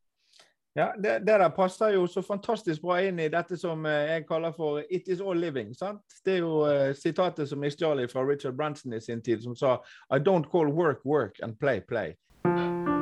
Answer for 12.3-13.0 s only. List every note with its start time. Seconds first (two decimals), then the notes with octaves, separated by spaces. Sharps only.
12.45 F3
12.86 D4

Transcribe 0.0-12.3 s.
Ja, det, det, der passer jo så fantastisk bra inn i dette som eh, jeg kaller for 'it is all living'. sant? Det er jo uh, sitatet som jeg stjal fra Richard Branson i sin tid, som sa 'I don't call work work and play play'.